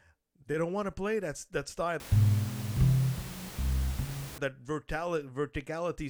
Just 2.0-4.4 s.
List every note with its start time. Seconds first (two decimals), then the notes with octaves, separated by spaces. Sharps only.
2.11 G#2 B2
2.76 C3 E3
3.17 F#3
3.58 C2
3.98 C#3